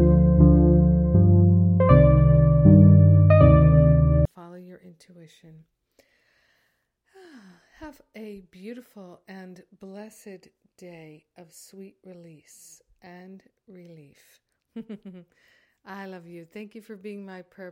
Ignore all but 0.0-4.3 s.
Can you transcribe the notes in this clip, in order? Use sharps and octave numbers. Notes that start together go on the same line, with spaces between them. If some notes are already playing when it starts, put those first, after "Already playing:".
Already playing: D2 D3 F3 C5
D2 D3 F3
G2 F3
C5
C2 C3 D#3 D5
G2 D#3
D#5
D2 C3 D#3 D5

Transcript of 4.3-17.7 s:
follow your intuition. Have a beautiful and blessed day of sweet release and relief. I love you. Thank you for being my prayer